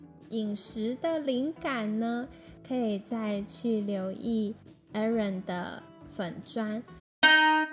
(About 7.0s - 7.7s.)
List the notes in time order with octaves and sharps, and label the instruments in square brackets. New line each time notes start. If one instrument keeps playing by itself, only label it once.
[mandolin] D#4